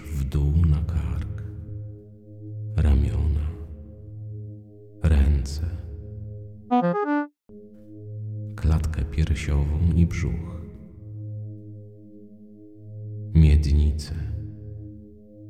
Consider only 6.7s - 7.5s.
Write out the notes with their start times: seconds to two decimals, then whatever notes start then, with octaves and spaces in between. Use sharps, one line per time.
6.71 B3
6.82 F3
6.94 G#4
7.05 D4